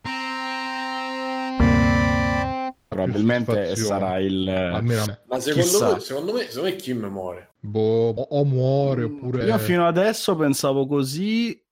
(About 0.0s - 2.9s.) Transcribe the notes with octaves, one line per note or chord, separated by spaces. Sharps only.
C4 A#5
D2 G2 C3 A#3 D5 B5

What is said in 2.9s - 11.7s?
probabilmente sarà il. Almeno. Ma secondo me, secondo me, secondo me Kim muore. Boh, o, muore oppure... Io fino adesso pensavo così.